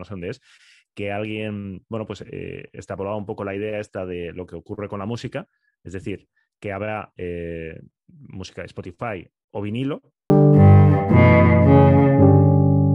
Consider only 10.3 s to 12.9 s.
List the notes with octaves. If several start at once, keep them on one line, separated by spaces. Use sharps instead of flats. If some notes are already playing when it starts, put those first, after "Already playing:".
Already playing: D3 G3 D4 G4
G2
F#2 B2 E3 A3
C#3
G2 D3 G3 C#4 G4